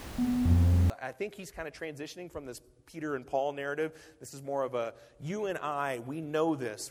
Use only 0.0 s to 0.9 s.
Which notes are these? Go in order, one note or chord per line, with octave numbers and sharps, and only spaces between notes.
B3
F2
G3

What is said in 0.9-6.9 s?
I think he's kind of transitioning from this Peter and Paul narrative. This is more of a you and I, we know this.